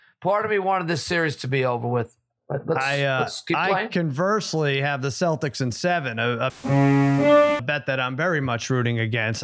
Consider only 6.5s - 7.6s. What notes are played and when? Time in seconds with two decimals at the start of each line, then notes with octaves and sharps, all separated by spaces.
6.66 C#3
7.25 D4